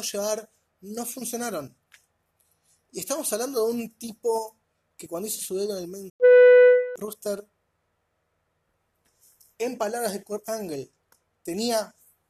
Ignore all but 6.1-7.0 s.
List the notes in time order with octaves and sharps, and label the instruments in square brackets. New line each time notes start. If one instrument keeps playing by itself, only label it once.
[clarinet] B4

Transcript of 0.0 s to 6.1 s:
llevar no funcionaron. Y estamos hablando de un tipo que cuando hizo su dedo en el main